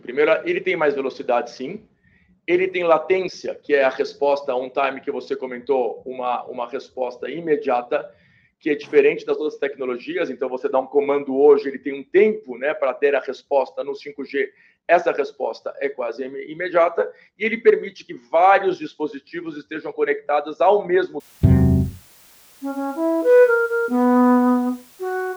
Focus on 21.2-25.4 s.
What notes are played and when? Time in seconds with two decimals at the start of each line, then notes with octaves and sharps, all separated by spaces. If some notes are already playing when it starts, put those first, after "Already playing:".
21.43 E1 F#2 C3
22.62 C#4
22.75 C#4
22.96 E4
23.23 B4
23.47 A#4
23.68 A#4
23.89 B3
25.00 F#4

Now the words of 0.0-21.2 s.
Primeiro, ele tem mais velocidade, sim. Ele tem latência, que é a resposta on time que você comentou, uma, uma resposta imediata que é diferente das outras tecnologias. Então, você dá um comando hoje, ele tem um tempo né, para ter a resposta no 5G. Essa resposta é quase imediata e ele permite que vários dispositivos estejam conectados ao mesmo